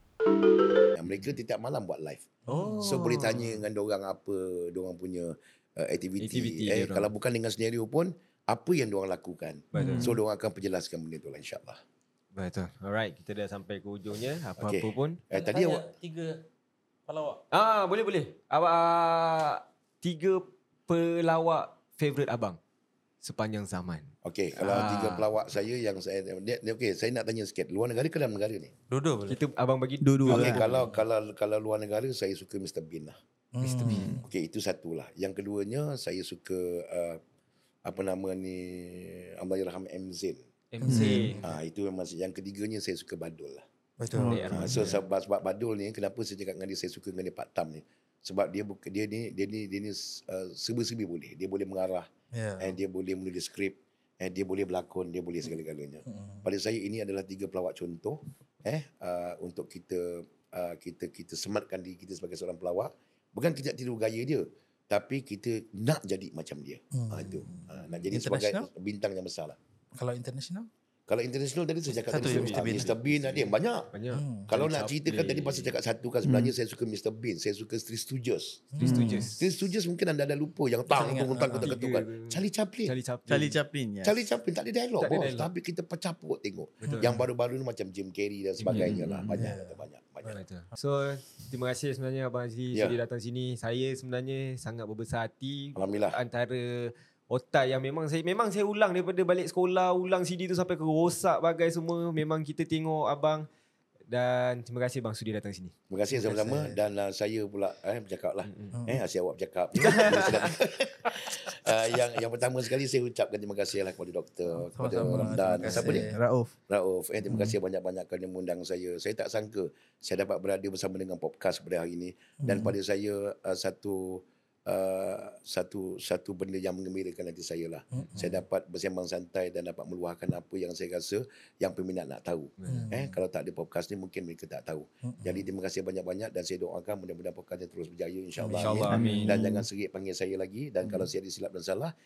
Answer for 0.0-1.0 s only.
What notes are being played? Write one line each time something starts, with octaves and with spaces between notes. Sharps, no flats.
A4
G3 D4 E4 G4
F#4 A4
G4 B4
B4
A4 C5